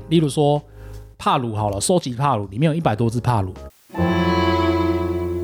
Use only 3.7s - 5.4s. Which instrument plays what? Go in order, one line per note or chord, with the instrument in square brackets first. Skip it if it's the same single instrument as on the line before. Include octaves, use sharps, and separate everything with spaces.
[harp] F2 A5 [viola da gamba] F#3 E4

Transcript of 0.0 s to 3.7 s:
例如说帕鲁好了，收集帕鲁里面有一百多只帕鲁，